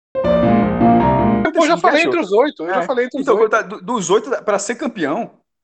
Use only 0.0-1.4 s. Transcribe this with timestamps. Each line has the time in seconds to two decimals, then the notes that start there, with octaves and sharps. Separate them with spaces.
0.15 C5
0.24 A#1 D5
0.43 A#2 G#3
0.62 A#1
0.80 A#2 F3 A#3
1.00 C2 A#5
1.19 A#2 G#3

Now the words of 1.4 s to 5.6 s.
depois eu já falei ninguém entre os oito. Eu já É. falei entre os Então, oito. do- dos oito para ser campeão,